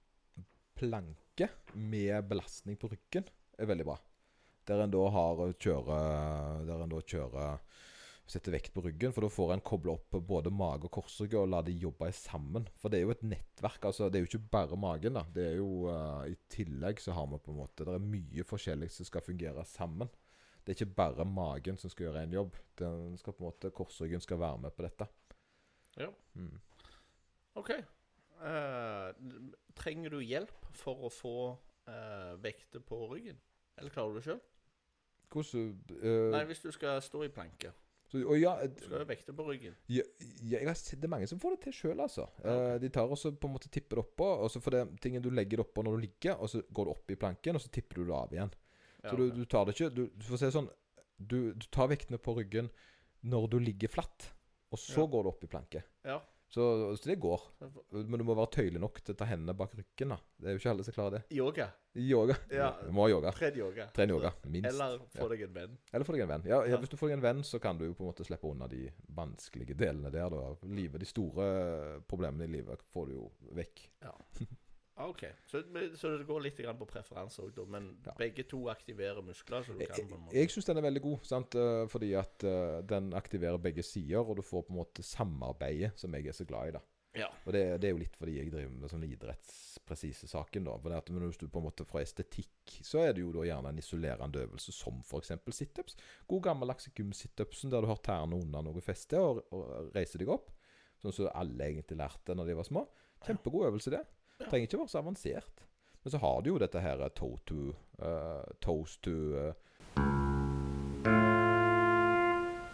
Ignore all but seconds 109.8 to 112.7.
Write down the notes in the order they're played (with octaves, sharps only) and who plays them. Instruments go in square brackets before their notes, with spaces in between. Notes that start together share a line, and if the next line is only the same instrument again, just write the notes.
[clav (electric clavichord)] C#2
[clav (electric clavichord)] A2 [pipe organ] F4